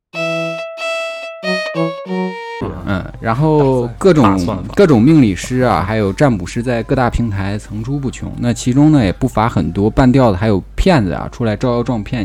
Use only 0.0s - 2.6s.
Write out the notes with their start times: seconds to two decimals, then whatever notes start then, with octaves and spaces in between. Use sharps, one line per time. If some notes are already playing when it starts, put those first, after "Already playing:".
0.14 E3 E5
0.78 E5
1.43 F#3 D#5
1.75 E3 C#5
2.07 F#3 A#4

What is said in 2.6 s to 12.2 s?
啊嗯，然后各种各种命理师啊，还有占卜师在各大平台层出不穷。那其中呢，也不乏很多半吊子，还有骗子啊，出来招摇撞骗。